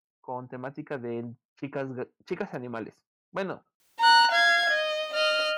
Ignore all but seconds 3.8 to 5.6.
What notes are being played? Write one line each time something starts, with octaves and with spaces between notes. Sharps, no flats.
A#5 F#6
F5 G#6
D#5
D#5 F6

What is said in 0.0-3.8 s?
con temática de chicas, chicas animales. Bueno,